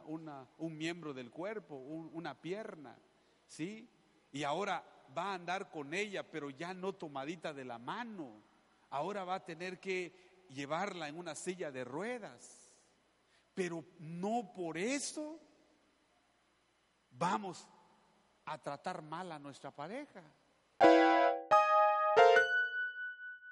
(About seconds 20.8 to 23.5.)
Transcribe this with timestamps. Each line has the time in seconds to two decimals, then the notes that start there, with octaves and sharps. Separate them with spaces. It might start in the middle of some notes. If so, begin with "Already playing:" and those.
20.81 E4 B4 C#5 F5 G5
21.51 D#5 G#5 D#6
22.17 A4 A#4 C5 F5
22.36 F#6